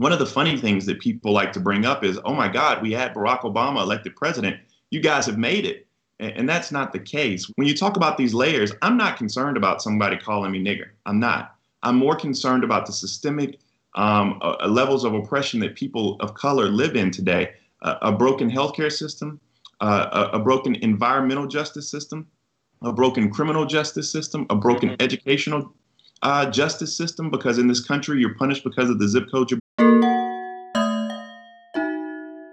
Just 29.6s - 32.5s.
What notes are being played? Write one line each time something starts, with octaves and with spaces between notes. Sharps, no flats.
A#3 F#4 A4 A#4
F#4 F#5
A3 D#5 E5 D#6 G6 G#6
F5
D#4 F#4 E5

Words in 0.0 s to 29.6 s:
One of the funny things that people like to bring up is, oh my God, we had Barack Obama elected president. You guys have made it. And, that's not the case. When you talk about these layers, I'm not concerned about somebody calling me nigger. I'm not. I'm more concerned about the systemic um, uh, levels of oppression that people of color live in today a, broken healthcare system, uh, a, a, broken environmental justice system, a broken criminal justice system, a broken mm-hmm. educational uh, justice system, because in this country you're punished because of the zip code you're